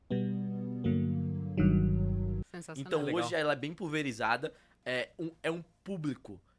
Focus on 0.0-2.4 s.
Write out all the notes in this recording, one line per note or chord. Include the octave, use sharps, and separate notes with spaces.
B2 G3 B3
G2 D3 F#3 A#3
G1 G2 D#3 F#3